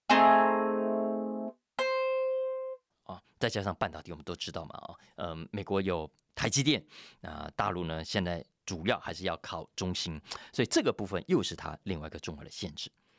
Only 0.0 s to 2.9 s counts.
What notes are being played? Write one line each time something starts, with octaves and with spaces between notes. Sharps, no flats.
A3 C4 D#4 G#4
C5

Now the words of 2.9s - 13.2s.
啊，再加上半导体，我们都知道嘛，啊，嗯，美国有台积电。那大陆呢，现在主要还是要靠中心，所以这个部分又是它另外一个重要的限制。